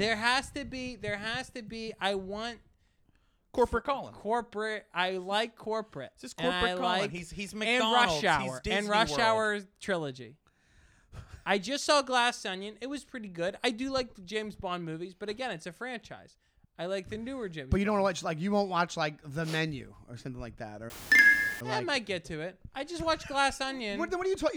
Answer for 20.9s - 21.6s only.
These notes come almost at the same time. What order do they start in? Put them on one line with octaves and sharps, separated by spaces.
A6 C7 G#6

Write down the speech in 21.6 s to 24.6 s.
I like. might get to it. I just watched Glass Onion. what, what are you talking?